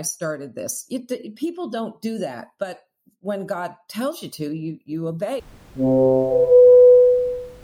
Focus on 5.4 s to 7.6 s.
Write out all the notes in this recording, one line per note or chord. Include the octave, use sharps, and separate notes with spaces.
C3
B4